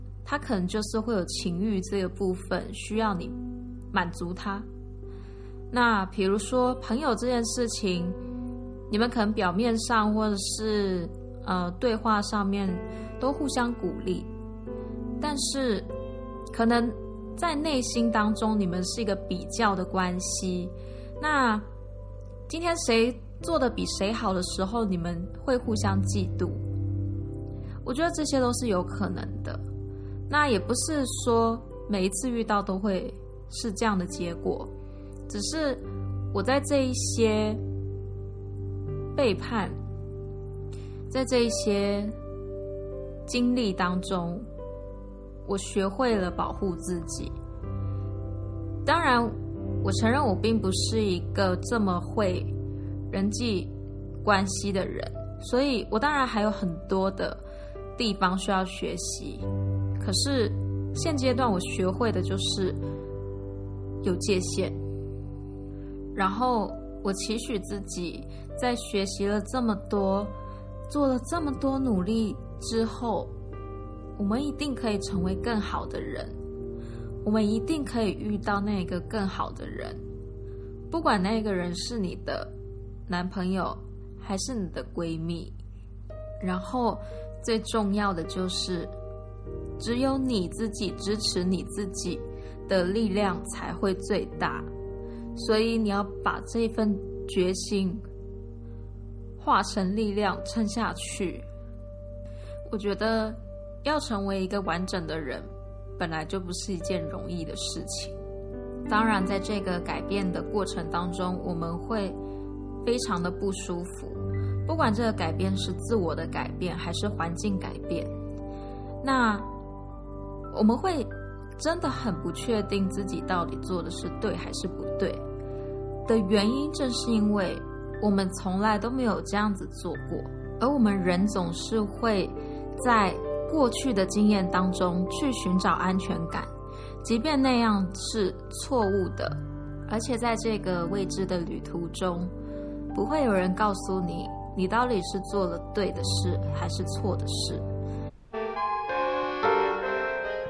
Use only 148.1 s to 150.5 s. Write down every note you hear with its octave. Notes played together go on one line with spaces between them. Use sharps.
A3 A#3 G4
G#5 C6
D4 F#4 C5
G3 A4 A#4 F5
C4 C5 E5
G#4 D#5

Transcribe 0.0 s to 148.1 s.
他可能就是会有情欲这个部分需要你满足他。那比如说朋友这件事情，你们可能表面上或者是呃对话上面都互相鼓励，但是可能。在内心当中，你们是一个比较的关系。那今天谁做的比谁好的时候，你们会互相嫉妒。我觉得这些都是有可能的。那也不是说每一次遇到都会是这样的结果，只是我在这一些背叛，在这一些经历当中。我学会了保护自己。当然，我承认我并不是一个这么会人际关系的人，所以我当然还有很多的地方需要学习。可是现阶段我学会的就是有界限。然后我期许自己在学习了这么多、做了这么多努力之后。我们一定可以成为更好的人，我们一定可以遇到那个更好的人，不管那个人是你的男朋友还是你的闺蜜。然后最重要的就是，只有你自己支持你自己的力量才会最大。所以你要把这份决心化成力量撑下去。我觉得。要成为一个完整的人，本来就不是一件容易的事情。当然，在这个改变的过程当中，我们会非常的不舒服，不管这个改变是自我的改变还是环境改变，那我们会真的很不确定自己到底做的是对还是不对的原因，正是因为我们从来都没有这样子做过，而我们人总是会在过去的经验当中去寻找安全感，即便那样是错误的，而且在这个未知的旅途中，不会有人告诉你。你到底是做了对的事还是错的事？